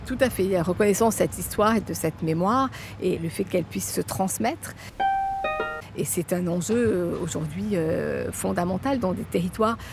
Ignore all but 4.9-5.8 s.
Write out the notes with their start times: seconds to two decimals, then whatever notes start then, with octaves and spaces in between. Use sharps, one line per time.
5.00 G5
5.44 D#5
5.60 A#4